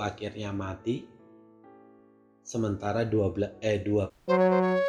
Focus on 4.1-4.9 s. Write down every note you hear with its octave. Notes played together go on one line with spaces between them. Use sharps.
F#3 C5
C#5
C5
C#5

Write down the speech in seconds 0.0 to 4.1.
akhirnya mati, sementara dua, eh, dua